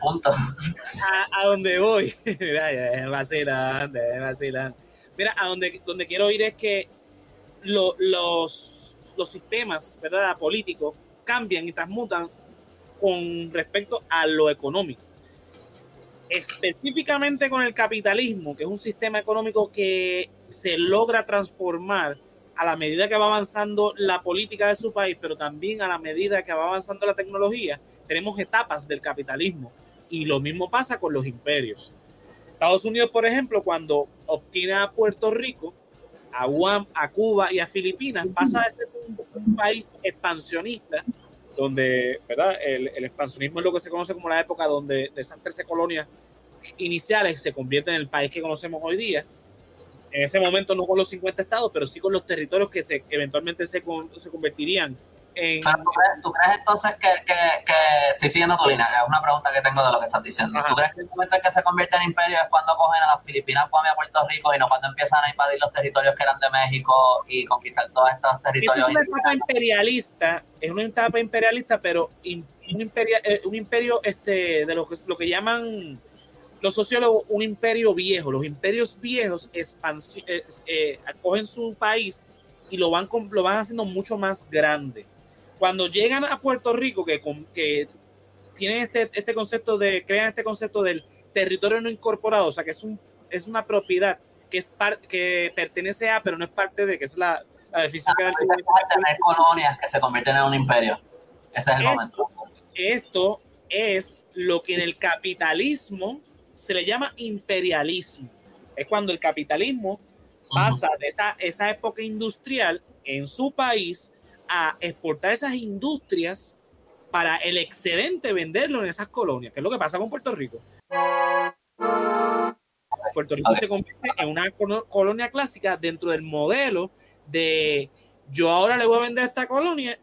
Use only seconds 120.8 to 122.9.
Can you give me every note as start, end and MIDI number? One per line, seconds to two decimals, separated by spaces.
120.92 121.47 53
120.92 121.47 73
120.92 121.47 80
120.92 121.47 83
121.81 122.49 56
121.81 122.49 58
121.81 122.49 65
121.81 122.49 69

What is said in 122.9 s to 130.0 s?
Puerto Rico se convierte en una colo- colonia clásica dentro del modelo de yo ahora le voy a vender a esta colonia